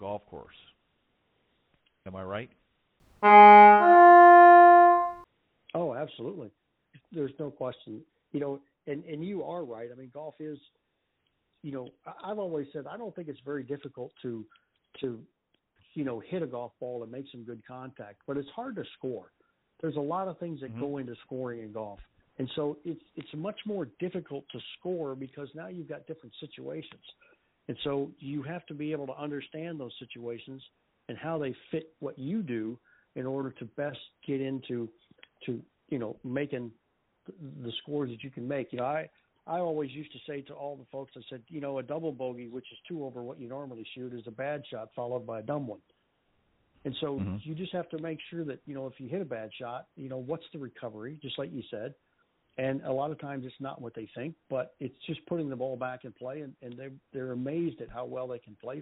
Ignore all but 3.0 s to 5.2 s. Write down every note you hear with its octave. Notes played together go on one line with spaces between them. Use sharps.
G#3
F4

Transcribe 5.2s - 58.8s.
Oh, absolutely. There's no question. You know, and and you are right. I mean, golf is, you know, I've always said I don't think it's very difficult to to you know hit a golf ball and make some good contact, but it's hard to score. There's a lot of things that mm-hmm. go into scoring in golf. And so it's it's much more difficult to score because now you've got different situations. And so you have to be able to understand those situations and how they fit what you do in order to best get into to you know making the scores that you can make. You know, I I always used to say to all the folks, I said, you know, a double bogey, which is two over what you normally shoot, is a bad shot followed by a dumb one. And so mm-hmm. you just have to make sure that you know if you hit a bad shot, you know what's the recovery, just like you said. And a lot of times it's not what they think, but it's just putting the ball back in play, and, and they they're amazed at how well they can play